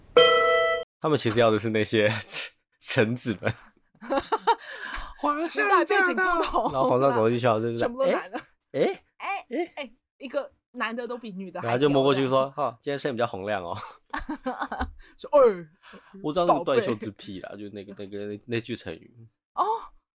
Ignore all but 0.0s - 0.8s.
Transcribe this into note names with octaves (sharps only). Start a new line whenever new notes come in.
A#4 B4 E5 G7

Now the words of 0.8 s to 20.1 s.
他们其实要的是那些臣子们。时代背景不同，然后皇上走进去，就是全部都男的。哎哎哎哎，一个男的都比女的还。然后就摸过去说：“哈，今天声音比较洪亮哦。”说：“哎，我知道是断袖之癖啦，就那个那个那那句成语。”哦，